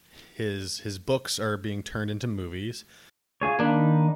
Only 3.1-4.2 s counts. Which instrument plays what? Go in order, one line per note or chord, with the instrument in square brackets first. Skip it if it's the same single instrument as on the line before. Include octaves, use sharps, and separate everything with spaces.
[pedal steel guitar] F4 G#4 C#5
[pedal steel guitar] D#3 D#4 B5 [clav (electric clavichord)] A#3 D4